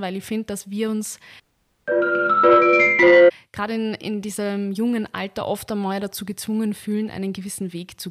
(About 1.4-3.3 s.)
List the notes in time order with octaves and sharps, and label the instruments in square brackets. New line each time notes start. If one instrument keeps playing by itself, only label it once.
[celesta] F4 B4 D5 G6
F6
F6
E6
F4 B4 D5 E6
D7
D7
C7
F4 C5 B6